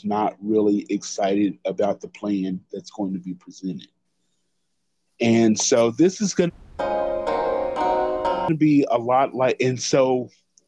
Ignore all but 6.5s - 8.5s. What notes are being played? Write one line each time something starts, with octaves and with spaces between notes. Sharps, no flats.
G#3 C#4 F4 C5 D#5
D#3 A#3 C#4 F#4 C5
C4 D#4 F#4
F#3 C4 F4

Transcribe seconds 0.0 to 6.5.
not really excited about the plan that's going to be presented. And so this is going